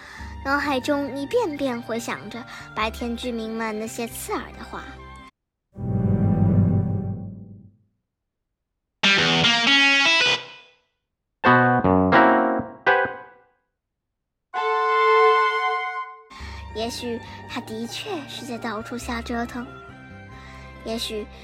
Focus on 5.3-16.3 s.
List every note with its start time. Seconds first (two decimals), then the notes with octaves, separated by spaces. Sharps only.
5.76 G1 E2 G#2 B2 F#3 G3
9.04 G3
9.18 E2
9.44 A#3
9.67 C#4
10.05 E4
10.22 C2 B4
11.44 B2 B3 F#4 C5 A5
11.84 F#2
12.12 A#3 C4 C#4 E4 F#4 A#4
12.87 G4 B4 C5 F#5 G#5
14.55 A4 F#5 C6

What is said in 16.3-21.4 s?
也许他的确是在到处瞎折腾，也许